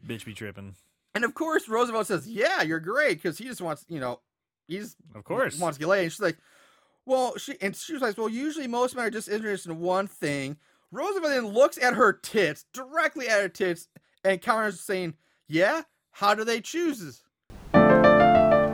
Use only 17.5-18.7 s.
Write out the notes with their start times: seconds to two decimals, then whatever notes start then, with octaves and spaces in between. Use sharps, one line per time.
17.74 F2 D3 F3 A3 D5
17.90 C5
18.04 D5
18.20 F5
18.35 E5
18.51 D5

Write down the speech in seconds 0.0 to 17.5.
Bitch be tripping. And of course, Roosevelt says, "Yeah, you're great," because he just wants, you know, he's Of course. wants to. And she's like, "Well, she," and she was like, "Well, usually most men are just interested in one thing." Roosevelt then looks at her tits, directly at her tits, and counters saying, "Yeah, how do they choose?